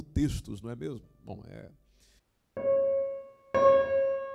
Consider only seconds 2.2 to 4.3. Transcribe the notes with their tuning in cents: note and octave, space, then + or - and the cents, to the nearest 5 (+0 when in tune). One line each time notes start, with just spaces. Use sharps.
C#5 -25
C#5 -35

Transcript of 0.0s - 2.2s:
textos, não é mesmo? Bom, é,